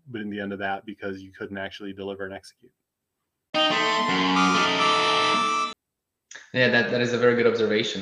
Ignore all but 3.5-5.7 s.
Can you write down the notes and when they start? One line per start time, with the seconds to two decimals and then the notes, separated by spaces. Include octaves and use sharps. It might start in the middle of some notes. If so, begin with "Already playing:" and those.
3.55 D#4 D#5 G5
3.71 A3 C6
4.09 F#2
4.36 D6 D#6 F6
4.55 A3 D#4
4.79 D6 E6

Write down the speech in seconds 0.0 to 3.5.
been the end of that because you couldn't actually deliver and execute.